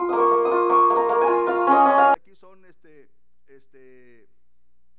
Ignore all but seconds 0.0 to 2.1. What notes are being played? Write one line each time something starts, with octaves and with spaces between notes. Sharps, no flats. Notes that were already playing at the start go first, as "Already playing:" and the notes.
Already playing: F4
A#3 D#6
C#6
A#3
D#6
F4
A#3 C#6
A#3
A#5
A#3
G#5
F4
F4 F5
C#4
D#5
C#4
F5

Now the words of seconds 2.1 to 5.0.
aquí son este, este,